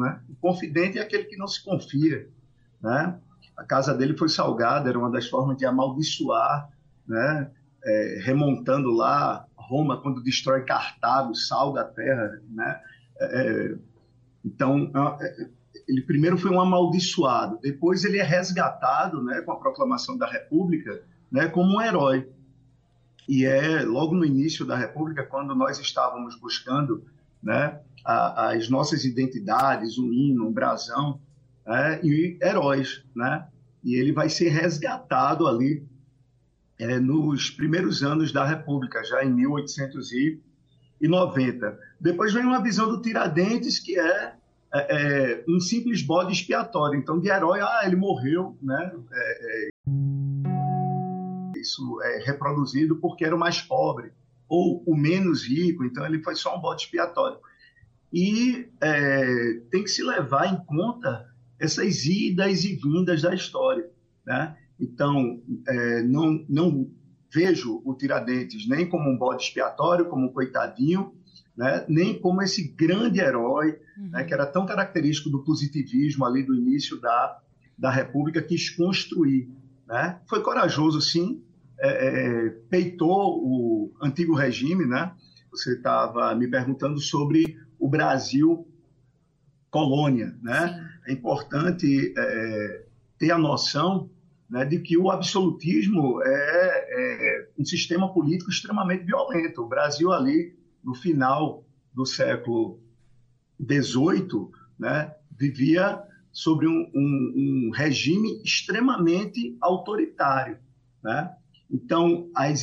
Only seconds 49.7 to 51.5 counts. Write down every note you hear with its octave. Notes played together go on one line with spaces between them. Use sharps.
C#3
F#3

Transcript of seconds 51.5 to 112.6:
é, isso é reproduzido porque era o mais pobre ou o menos rico, então ele foi só um bote expiatório. E é, tem que se levar em conta essas idas e vindas da história. Né? Então, é, não, não vejo o Tiradentes nem como um bode expiatório, como um coitadinho, né? nem como esse grande herói, uhum. né? que era tão característico do positivismo ali do início da, da República, quis construir. Né? Foi corajoso, sim, é, é, peitou o antigo regime, né? Você estava me perguntando sobre o Brasil colônia, né? É importante é, ter a noção né, de que o absolutismo é, é, um sistema político extremamente violento. O Brasil ali no final do século XVIII, né, vivia sobre um, um, um regime extremamente autoritário. Né? Então, as